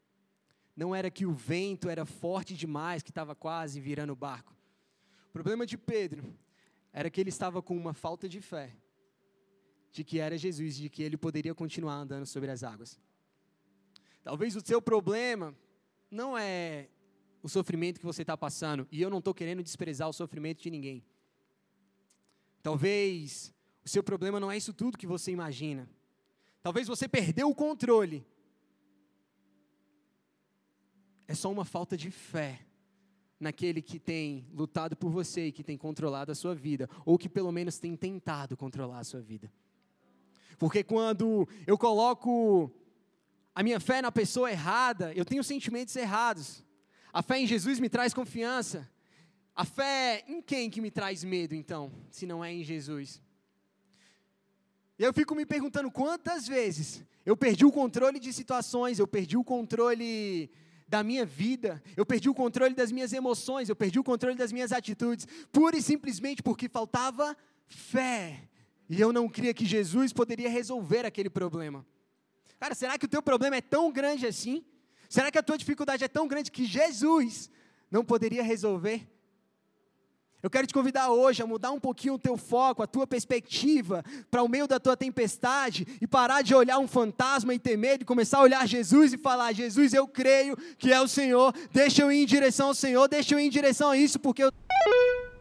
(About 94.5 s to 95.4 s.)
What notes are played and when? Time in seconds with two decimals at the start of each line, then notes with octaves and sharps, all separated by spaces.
94.70 F#5
94.76 G5
94.81 E5
94.86 G#4
94.92 B4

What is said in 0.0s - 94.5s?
Não era que o vento era forte demais, que estava quase virando o barco. O problema de Pedro era que ele estava com uma falta de fé de que era Jesus, de que ele poderia continuar andando sobre as águas. Talvez o seu problema não é o sofrimento que você está passando, e eu não estou querendo desprezar o sofrimento de ninguém. Talvez o seu problema não é isso tudo que você imagina. Talvez você perdeu o controle. É só uma falta de fé naquele que tem lutado por você e que tem controlado a sua vida, ou que pelo menos tem tentado controlar a sua vida. Porque quando eu coloco a minha fé na pessoa errada, eu tenho sentimentos errados. A fé em Jesus me traz confiança. A fé em quem que me traz medo, então, se não é em Jesus? E eu fico me perguntando quantas vezes eu perdi o controle de situações, eu perdi o controle da minha vida, eu perdi o controle das minhas emoções, eu perdi o controle das minhas atitudes, pura e simplesmente porque faltava fé. E eu não cria que Jesus poderia resolver aquele problema. Cara, será que o teu problema é tão grande assim? Será que a tua dificuldade é tão grande que Jesus não poderia resolver? Eu quero te convidar hoje a mudar um pouquinho o teu foco, a tua perspectiva para o meio da tua tempestade e parar de olhar um fantasma e ter medo e começar a olhar Jesus e falar: Jesus, eu creio que é o Senhor, deixa eu ir em direção ao Senhor, deixa eu ir em direção a isso, porque eu